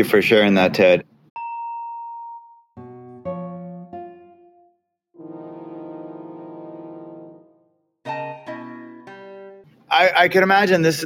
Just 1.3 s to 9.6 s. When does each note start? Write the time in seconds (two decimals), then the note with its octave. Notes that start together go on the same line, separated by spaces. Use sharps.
1.36 A#5
2.77 B2
3.25 F3 C#5
3.93 F4
5.16 G#2 B2 D#3 F3 D#4 E4
8.05 C#3 A#4 D#5 G5 A5
8.46 B2 C#4 E4 D#5
9.07 G3